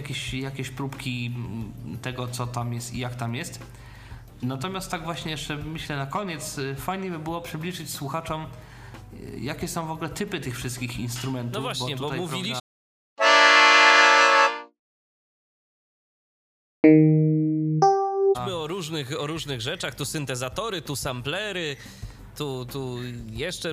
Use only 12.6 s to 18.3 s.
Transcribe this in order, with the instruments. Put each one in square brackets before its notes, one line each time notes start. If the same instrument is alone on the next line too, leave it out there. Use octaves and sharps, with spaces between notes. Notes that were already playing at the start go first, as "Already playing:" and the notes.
[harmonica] A#3 D4 F4 [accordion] C#5 E5 A5
[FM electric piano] D#3
G4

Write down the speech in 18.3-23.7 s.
prawda... o, różnych, o różnych rzeczach, tu syntezatory, tu samplery, tu, tu jeszcze